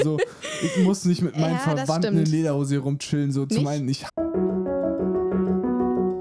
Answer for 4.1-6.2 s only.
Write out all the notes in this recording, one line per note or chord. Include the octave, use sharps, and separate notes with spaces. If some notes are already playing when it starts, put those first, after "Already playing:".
E4
F#3
F#3
C#4
E4
F#3
F#4
F#3
F#3
B3
F#4
F#3